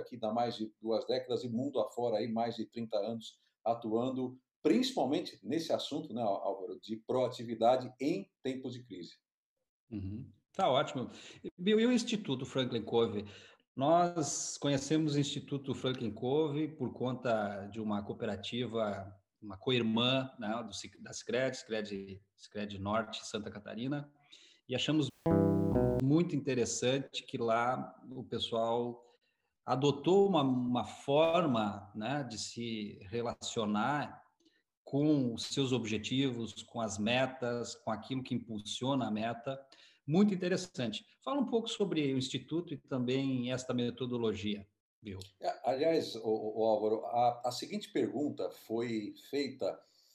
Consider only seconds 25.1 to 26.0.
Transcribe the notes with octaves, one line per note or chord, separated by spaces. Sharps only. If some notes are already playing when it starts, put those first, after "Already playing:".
G2 E3
C2 B2